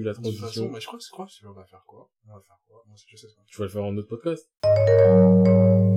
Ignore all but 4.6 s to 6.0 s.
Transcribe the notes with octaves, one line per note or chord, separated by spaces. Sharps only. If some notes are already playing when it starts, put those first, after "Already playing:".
G#2 D#5
C#5
A#4
C#5
F#3
G#2 C#5